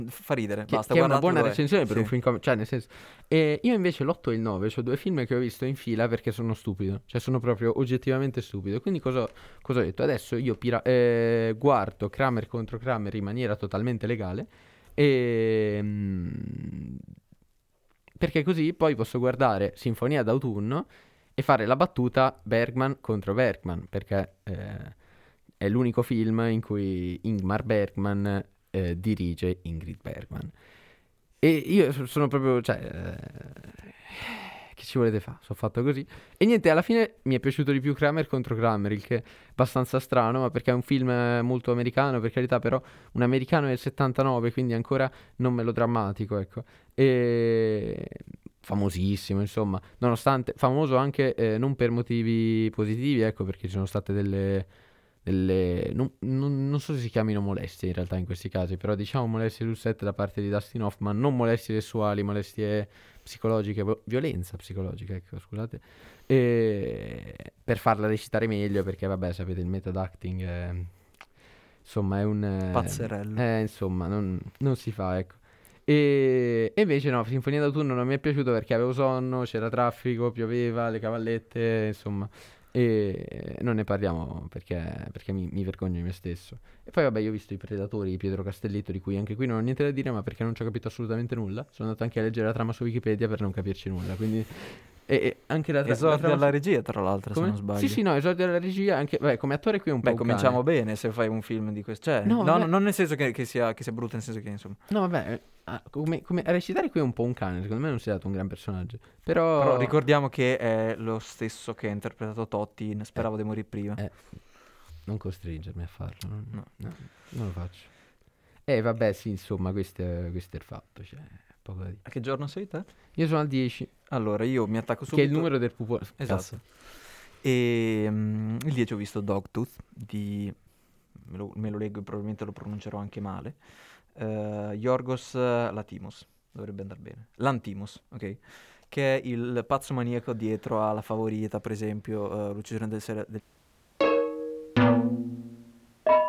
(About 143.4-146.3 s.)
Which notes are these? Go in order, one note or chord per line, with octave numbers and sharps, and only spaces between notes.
D#4 A#4 C#5
A#2 B3
D#5 B5